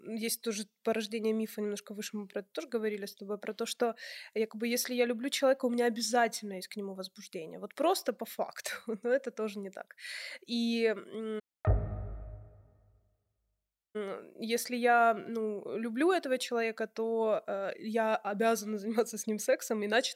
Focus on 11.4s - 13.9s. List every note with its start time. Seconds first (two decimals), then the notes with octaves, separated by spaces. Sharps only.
11.65 G#1 G#2 D#5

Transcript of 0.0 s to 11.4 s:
есть тоже порождение мифа, немножко выше мы про это тоже говорили с тобой, про то, что якобы если я люблю человека, у меня обязательно есть к нему возбуждение. Вот просто по факту. Но это тоже не так. И